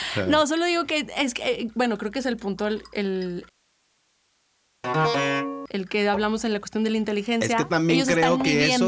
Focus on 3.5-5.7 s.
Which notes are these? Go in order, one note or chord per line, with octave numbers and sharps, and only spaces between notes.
B2
D#3
A#3
C#3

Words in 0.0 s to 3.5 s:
No, solo digo que es que, eh, bueno, creo que es el punto el, el,